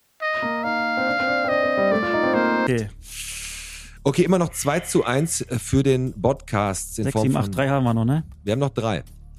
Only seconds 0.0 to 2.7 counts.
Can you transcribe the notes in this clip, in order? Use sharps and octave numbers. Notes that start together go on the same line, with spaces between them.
D#5
A#3
D#4 F5
C4
D4
C4
D4
C4
D4 D#5
C4
G3
A3 D5
F4
D#4
C4
A#3 C5